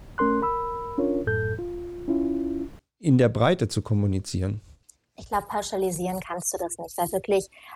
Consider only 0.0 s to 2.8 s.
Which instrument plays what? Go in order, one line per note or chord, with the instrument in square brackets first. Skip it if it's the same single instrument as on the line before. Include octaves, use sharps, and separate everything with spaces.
[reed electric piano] A3 C#4 A#4 C6 F#6
A#4 B5 E6
C#4 D4 F4 A#4 C#5
F#2 A2 A4 G6
F4
C#4 E4 F4